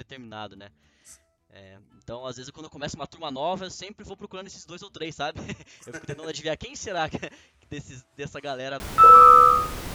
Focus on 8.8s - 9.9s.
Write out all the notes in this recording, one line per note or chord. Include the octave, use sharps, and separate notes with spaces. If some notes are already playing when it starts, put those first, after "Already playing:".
E6
B4
E6
D6
D#6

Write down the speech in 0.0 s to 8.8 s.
determinado, né? É, então, às vezes, quando eu começo uma turma nova, eu sempre vou procurando esses dois ou três, sabe? Eu fico tentando adivinhar quem será desses, dessa galera